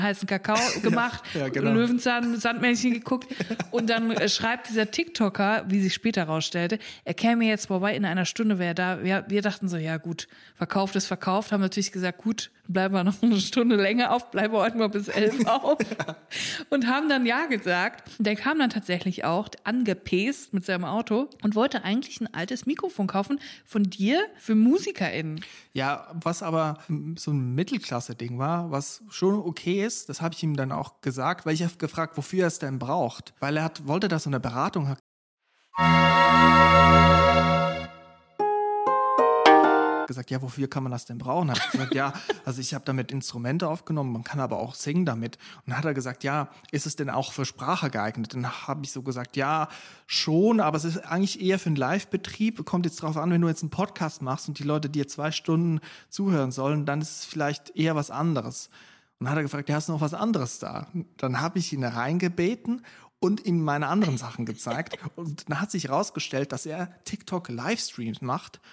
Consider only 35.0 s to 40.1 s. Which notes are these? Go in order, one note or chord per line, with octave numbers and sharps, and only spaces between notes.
E2 C#5 F5 A#5 C#6 E6
G#4
C5
A#4 D#5 F#5
D#3 G4
F5 F#5 A5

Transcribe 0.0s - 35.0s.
heißen Kakao gemacht, ja, genau. Löwenzahn, Sandmännchen geguckt und dann äh, schreibt dieser TikToker, wie sich später rausstellte, er käme jetzt vorbei, in einer Stunde wäre er da. Wir, wir dachten so, ja gut, verkauft ist verkauft, haben natürlich gesagt, gut, bleiben wir noch eine Stunde länger auf, bleiben wir heute mal bis elf auf und haben dann ja gesagt. Der kam dann tatsächlich auch angepest mit seinem Auto und wollte eigentlich ein altes Mikrofon kaufen von dir für MusikerInnen. Ja, was aber so ein Mittelklasse-Ding war, was schon okay ist, das habe ich ihm dann auch gesagt, weil ich habe gefragt, wofür er es denn braucht. Weil er hat, wollte das in der Beratung, hat